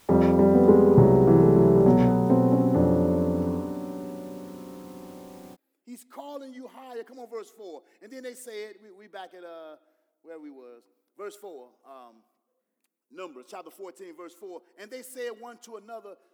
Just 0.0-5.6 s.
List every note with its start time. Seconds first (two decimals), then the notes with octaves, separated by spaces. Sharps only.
0.09 F2 G3
0.39 G3
0.54 B3
0.68 G#3
0.97 C2 F#3
1.27 E3
1.42 A3
1.56 F#3
1.76 G3
1.86 B2 F#3
2.08 B3
2.30 B2 C4
2.52 C#4
2.75 F2 D4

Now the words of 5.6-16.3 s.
He's calling you higher. Come on, verse 4. And then they said, we, we back at uh, where we was. Verse 4, um, Numbers chapter 14, verse 4. And they said one to another,